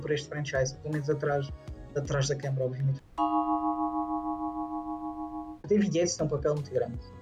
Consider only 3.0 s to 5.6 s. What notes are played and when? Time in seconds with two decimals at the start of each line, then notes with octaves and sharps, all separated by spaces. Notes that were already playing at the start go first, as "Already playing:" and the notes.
3.18 D#4 F5 G#5 B5 C#6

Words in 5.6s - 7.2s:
O David Yates tem um papel muito grande,